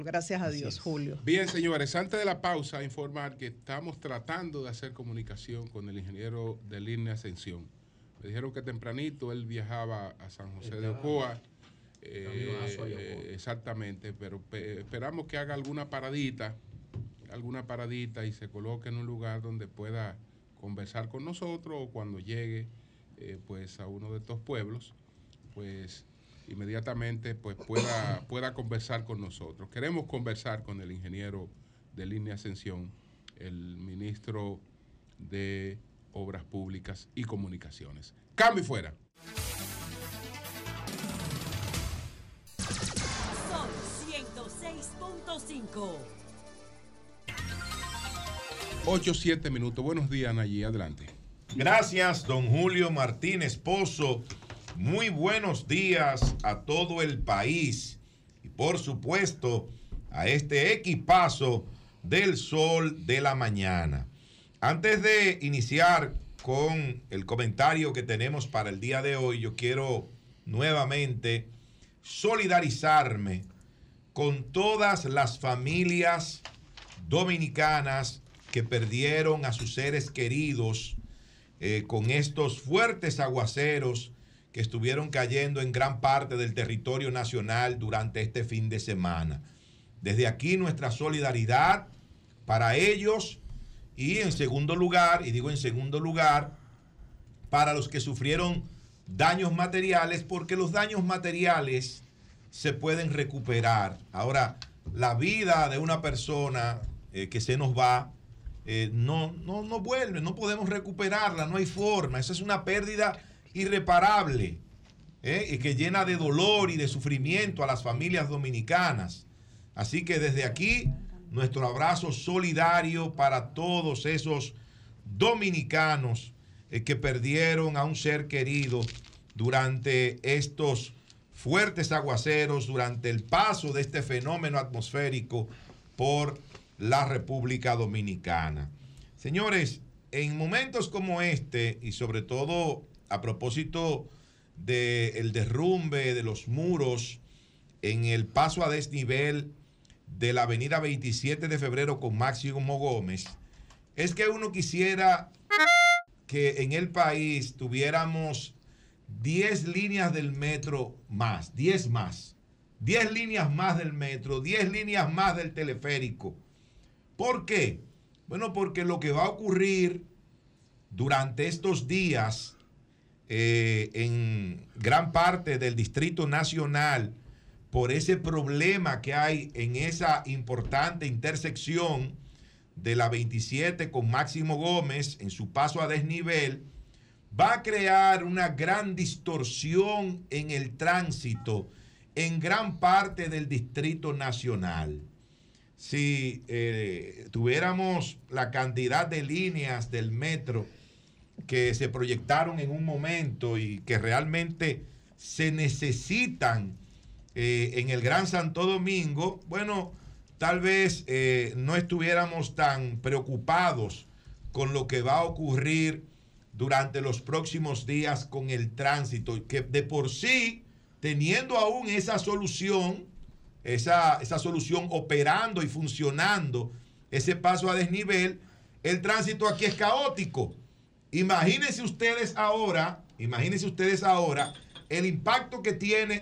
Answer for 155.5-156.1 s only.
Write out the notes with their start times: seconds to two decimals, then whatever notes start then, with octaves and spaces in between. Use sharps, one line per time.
155.51 G#4
155.58 D#4
155.65 F5